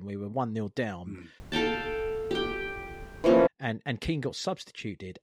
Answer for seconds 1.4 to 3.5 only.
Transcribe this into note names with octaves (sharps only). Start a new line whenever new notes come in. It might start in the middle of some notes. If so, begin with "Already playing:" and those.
A4 F5 G5 A5
G4 G5
E3 F3 A#3 C#4